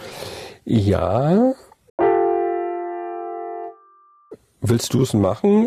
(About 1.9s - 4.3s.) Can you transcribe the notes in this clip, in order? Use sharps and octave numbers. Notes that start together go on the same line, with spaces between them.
F4 G4 A4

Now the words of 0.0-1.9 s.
Ja,